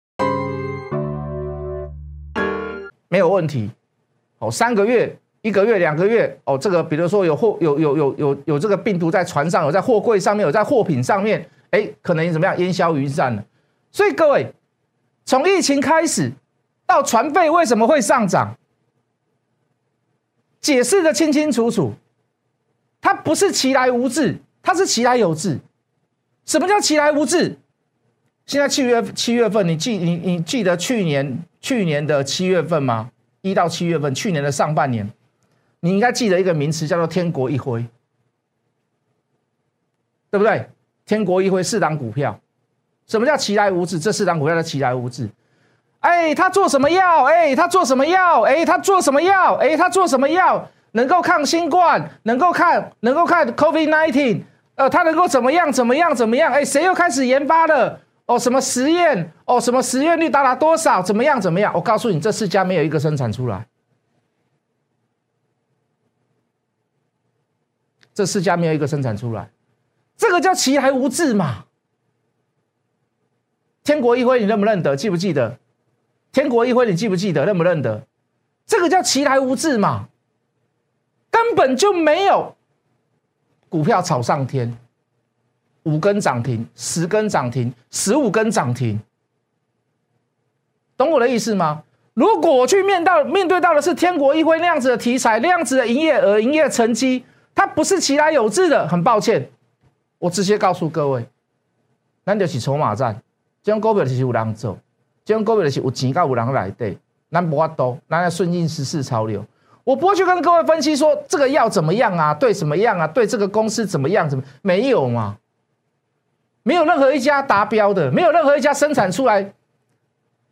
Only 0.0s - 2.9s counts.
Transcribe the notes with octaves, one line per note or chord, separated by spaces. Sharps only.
G2 C#3 G4 G#4 C5 B5 C6 C7
D2 F#4 D5 E5
D#2 G3 G4 A4 F6 G#6